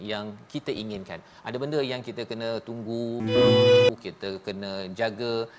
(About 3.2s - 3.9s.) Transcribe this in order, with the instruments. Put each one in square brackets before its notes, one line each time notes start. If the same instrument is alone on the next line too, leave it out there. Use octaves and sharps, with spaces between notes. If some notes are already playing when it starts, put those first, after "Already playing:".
Already playing: [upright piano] A2
[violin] B4
[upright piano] B2
A2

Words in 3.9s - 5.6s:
kita kena jaga